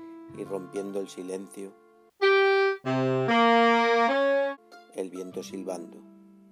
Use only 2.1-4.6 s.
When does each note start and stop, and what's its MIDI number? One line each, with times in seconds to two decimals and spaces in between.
2.22 2.71 67
2.85 3.27 48
3.28 4.06 58
4.09 4.53 61